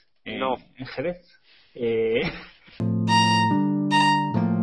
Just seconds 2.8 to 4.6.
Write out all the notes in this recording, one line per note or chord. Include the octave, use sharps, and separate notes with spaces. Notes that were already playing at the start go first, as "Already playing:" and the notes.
Already playing: A2 F3 C4
A#5
D3 G3 D4
A#5
A2 F3 A#3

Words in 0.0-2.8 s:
en, No. en Jerez. Eh,